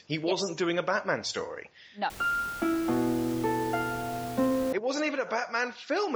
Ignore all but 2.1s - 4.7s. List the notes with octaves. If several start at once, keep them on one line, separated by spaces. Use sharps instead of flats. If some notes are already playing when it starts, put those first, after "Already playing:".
F6
E4
B2
A4
F5
C4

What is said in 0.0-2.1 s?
He wasn't doing a Batman story. No.